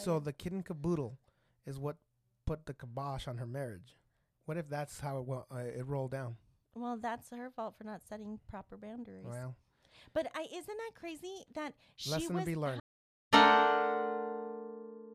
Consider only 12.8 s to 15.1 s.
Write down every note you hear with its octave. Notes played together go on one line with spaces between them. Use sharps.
A3 D4 A#4 C5 F#5